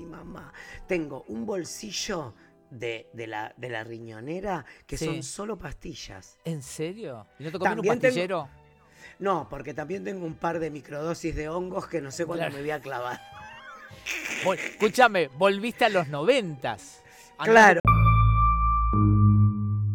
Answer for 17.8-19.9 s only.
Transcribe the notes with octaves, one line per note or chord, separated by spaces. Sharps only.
A1 D6
G#2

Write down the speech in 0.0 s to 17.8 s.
mamá. Tengo un bolsillo de, la, de la riñonera que son solo pastillas. ¿En serio? ¿Y no te un pastillero? No, porque también tengo un par de microdosis de hongos que no sé cuándo me voy a clavar. escúchame, volviste a los noventas. Claro.